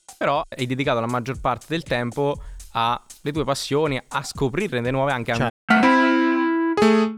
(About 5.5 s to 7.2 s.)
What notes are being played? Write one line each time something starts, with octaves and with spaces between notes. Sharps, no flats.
A3 B3 F#5 F6 B6
C4 E4 B5
A3 G#4